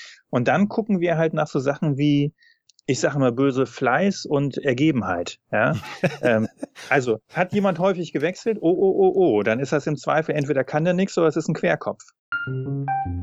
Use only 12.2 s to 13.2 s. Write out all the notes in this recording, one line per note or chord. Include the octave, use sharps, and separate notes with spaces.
F6
C3
C#3
G5
F2